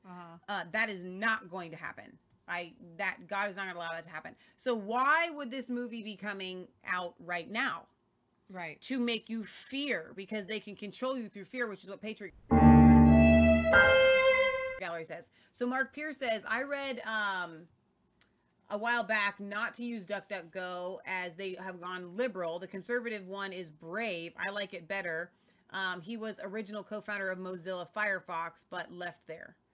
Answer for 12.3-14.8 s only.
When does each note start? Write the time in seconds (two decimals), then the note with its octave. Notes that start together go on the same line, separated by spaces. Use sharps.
12.51 D#2 D3
13.08 E5
13.73 C5 F6 G6